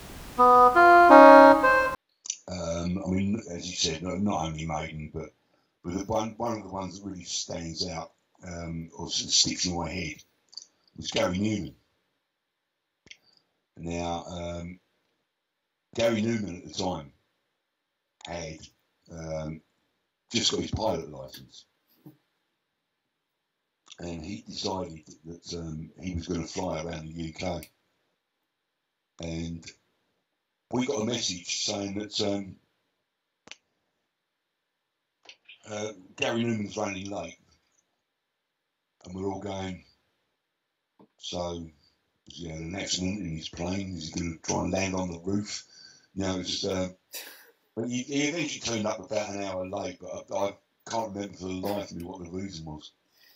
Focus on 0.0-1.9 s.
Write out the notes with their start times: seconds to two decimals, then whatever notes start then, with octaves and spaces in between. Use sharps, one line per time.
0.38 B3
0.75 F4
1.10 C#4 D#4
1.63 C5